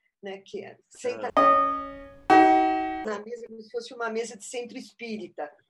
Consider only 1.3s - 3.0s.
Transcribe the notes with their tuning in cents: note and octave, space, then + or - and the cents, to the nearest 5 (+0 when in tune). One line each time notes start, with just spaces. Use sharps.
C#4 +0 D#5 -20
D#4 +40 F#4 +45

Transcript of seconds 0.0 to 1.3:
né? que é, senta ah.